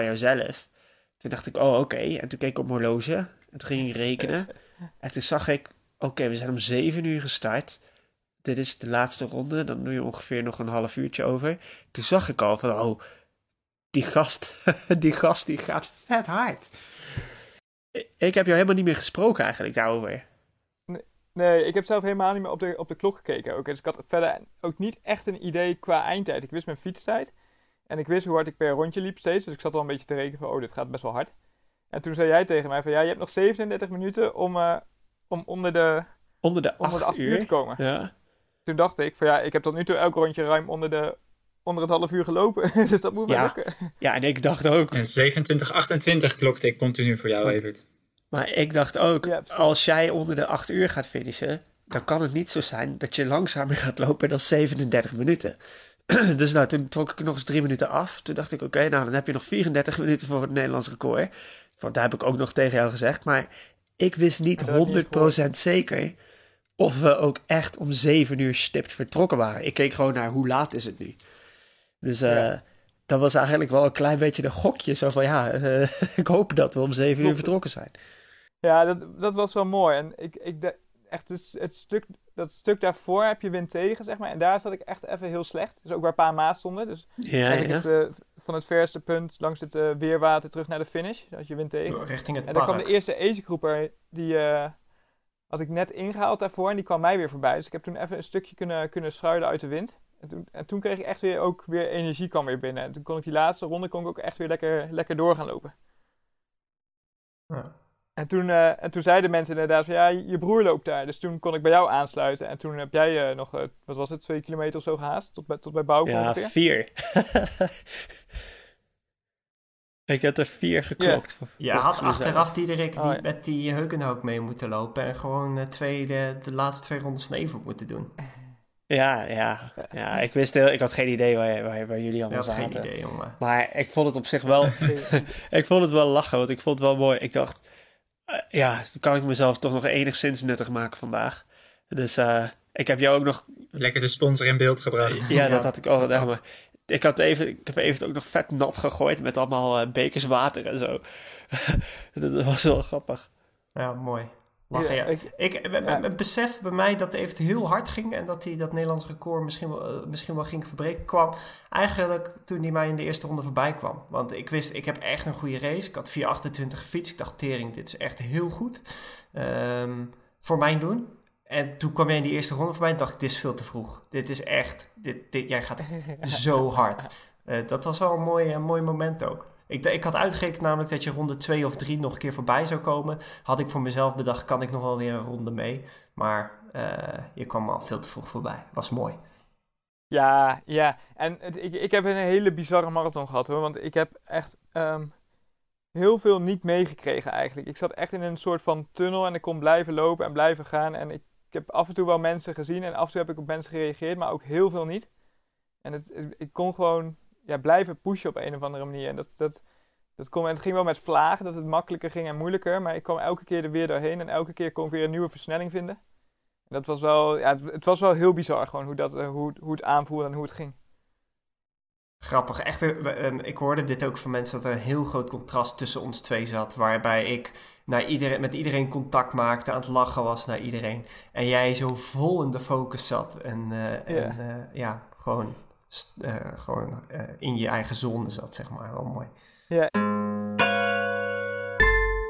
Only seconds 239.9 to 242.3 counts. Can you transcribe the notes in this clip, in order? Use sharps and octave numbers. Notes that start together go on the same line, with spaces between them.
G#2
B4 C#5 F5
F#1 A4 C6 A6